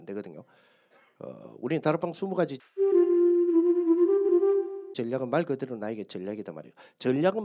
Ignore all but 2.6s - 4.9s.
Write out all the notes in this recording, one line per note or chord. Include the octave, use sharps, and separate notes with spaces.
G4
F4
F4
F4
E4
F4
F4
E4
F4
G4
G4
F4
G4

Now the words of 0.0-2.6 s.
되거든요. 어, 우리는 다락방 20가지